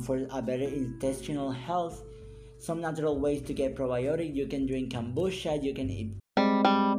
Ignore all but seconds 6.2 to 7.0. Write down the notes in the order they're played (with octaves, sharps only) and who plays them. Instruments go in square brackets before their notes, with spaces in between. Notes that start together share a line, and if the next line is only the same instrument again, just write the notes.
[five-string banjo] G3 [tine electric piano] G#3 C4
[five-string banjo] G3